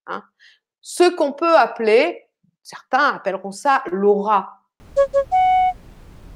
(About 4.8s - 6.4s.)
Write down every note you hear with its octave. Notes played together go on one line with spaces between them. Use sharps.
C#5
C#5
F#5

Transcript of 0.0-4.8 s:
Hein ce qu'on peut appeler, certains appelleront ça l'aura.